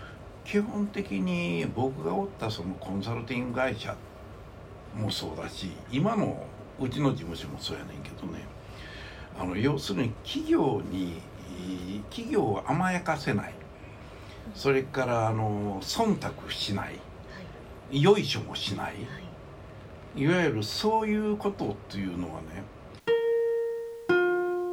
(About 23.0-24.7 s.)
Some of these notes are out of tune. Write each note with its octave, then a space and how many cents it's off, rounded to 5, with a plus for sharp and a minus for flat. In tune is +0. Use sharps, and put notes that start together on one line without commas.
A#4 -10
F4 +30